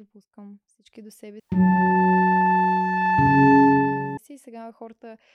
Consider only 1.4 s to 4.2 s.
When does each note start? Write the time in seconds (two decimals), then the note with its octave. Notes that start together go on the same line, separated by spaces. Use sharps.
1.52 F#3 A5
3.18 C#3